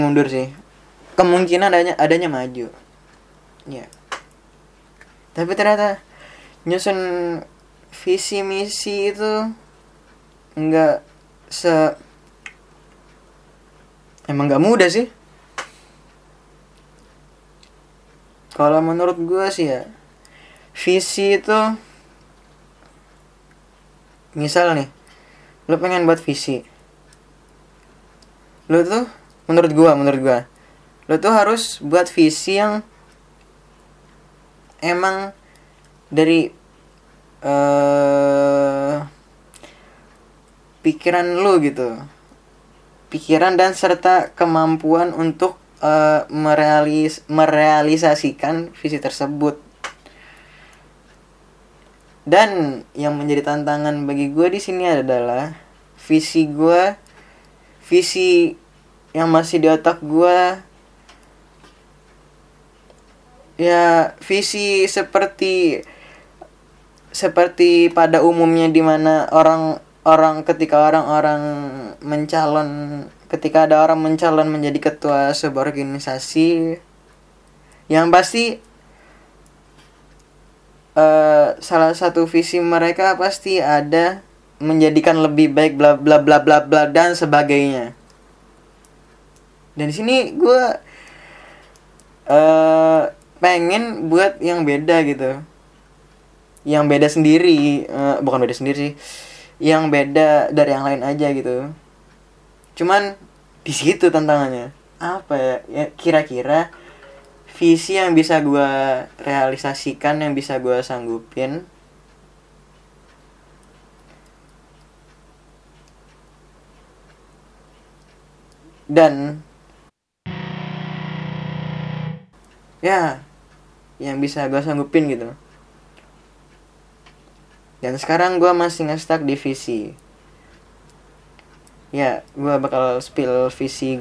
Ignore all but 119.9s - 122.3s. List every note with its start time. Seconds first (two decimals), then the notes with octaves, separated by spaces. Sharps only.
120.27 D#3 F#3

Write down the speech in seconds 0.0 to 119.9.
mundur sih. Kemungkinan adanya adanya maju. Ya. Tapi ternyata nyusun visi misi itu nggak se emang nggak mudah sih. Kalau menurut gue sih ya visi itu misal nih lu pengen buat visi. Lu tuh menurut gua menurut gua lu tuh harus buat visi yang emang dari eh pikiran lu gitu. Pikiran dan serta kemampuan untuk eh, merealis merealisasikan visi tersebut dan yang menjadi tantangan bagi gue di sini adalah visi gue, visi yang masih di otak gue, ya visi seperti seperti pada umumnya di mana orang orang ketika orang-orang mencalon ketika ada orang mencalon menjadi ketua sebuah organisasi yang pasti eh, salah satu visi mereka pasti ada menjadikan lebih baik bla bla bla bla bla dan sebagainya. Dan di sini gue eh pengen buat yang beda gitu. Yang beda sendiri, eh, bukan beda sendiri sih. Yang beda dari yang lain aja gitu. Cuman di situ tantangannya. Apa ya? Ya kira-kira visi yang bisa gue realisasikan yang bisa gue sanggupin. Dan